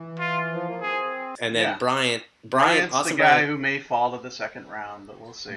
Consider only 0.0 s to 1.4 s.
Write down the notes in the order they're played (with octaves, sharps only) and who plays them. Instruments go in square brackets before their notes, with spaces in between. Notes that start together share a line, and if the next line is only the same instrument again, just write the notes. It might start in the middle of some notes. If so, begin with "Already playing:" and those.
Already playing: [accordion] E3
[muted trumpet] F4
[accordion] F3
A#3
[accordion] C4 [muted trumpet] G#4